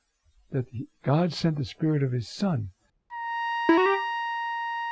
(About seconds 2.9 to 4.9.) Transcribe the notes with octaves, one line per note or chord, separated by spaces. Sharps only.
A#5
E4
F#4
G4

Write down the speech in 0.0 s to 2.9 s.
That God sent the Spirit of His Son